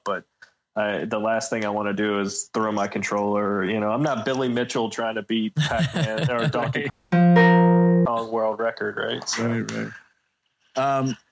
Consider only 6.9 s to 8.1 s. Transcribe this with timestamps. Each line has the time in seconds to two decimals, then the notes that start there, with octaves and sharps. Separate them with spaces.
7.12 F3
7.36 A#4